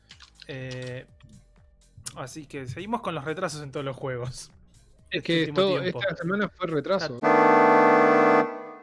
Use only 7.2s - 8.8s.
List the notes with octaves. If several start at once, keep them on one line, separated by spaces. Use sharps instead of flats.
D#3 A3 B3 D4